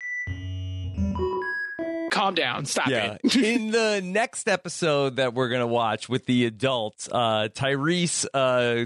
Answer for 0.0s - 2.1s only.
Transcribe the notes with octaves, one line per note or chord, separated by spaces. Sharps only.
B6
F#2
E2 G3
F#4 B5
G#6
E4 E5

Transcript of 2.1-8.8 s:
Calm down. Stop Yeah. it. In the next episode that we're going to watch with the adults, uh, Tyrese uh,